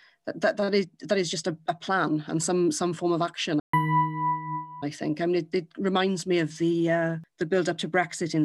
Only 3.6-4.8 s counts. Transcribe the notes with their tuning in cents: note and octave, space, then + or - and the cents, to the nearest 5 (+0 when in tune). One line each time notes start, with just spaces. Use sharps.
D#3 +0 B5 +0